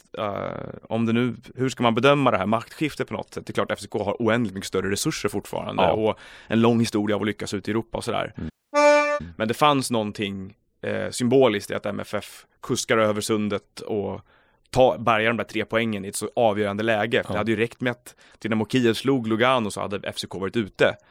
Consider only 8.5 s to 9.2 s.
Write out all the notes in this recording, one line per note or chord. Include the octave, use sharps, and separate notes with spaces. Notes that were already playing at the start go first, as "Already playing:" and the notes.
D4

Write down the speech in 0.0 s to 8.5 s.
eh, om det nu, hur ska man bedöma det här maktskiftet på något sätt? Det är klart att FCK har oändligt mycket större resurser fortfarande Ja. och en lång historia av att lyckas ute i Europa och sådär.